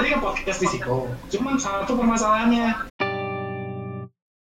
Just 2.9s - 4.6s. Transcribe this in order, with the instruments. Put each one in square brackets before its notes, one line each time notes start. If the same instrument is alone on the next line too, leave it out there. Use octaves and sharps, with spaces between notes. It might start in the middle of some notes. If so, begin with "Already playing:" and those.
[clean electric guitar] B1 G2 G4 D5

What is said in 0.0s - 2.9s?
tadi kan podcast di situ. Cuman satu permasalahannya